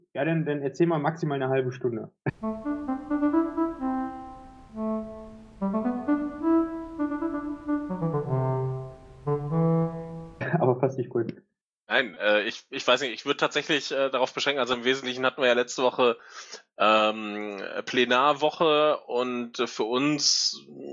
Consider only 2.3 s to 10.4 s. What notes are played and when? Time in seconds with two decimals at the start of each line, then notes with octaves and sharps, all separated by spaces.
2.43 A3
2.65 D4
2.88 C4
3.10 D4
3.22 D4
3.33 E4
3.57 E4
3.80 C4
4.71 A3
5.62 G3
5.73 A3
5.84 B3
6.08 D4
6.42 E4
6.99 D4
7.11 D4
7.21 E4
7.34 D4
7.68 D4
7.90 F#3
8.01 E3
8.13 D3
8.25 C3
9.27 D3
9.50 E3